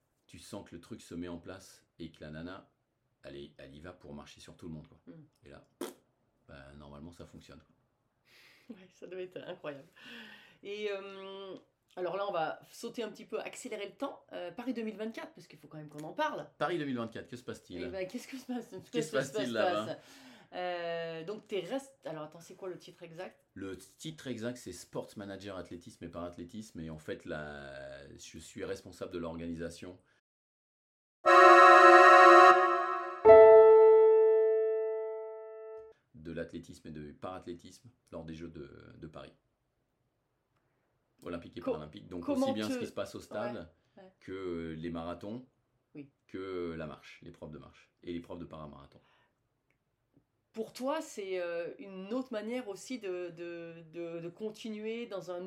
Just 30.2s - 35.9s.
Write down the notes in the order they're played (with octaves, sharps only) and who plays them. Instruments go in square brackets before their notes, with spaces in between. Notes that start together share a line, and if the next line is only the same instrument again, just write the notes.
[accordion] F4 F#4 C#5 D#5 E6
[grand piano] A4 E5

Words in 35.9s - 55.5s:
de l'athlétisme et de parathlétisme lors des Jeux de, de Paris. Olympique et Co- paralympique. Donc aussi bien ce qui se passe au stade Ouais, ouais. que les marathons, Oui. que la marche, l'épreuve de marche et l'épreuve de paramarathon. Pour toi, c'est euh, une autre manière aussi de, de, de, de continuer dans un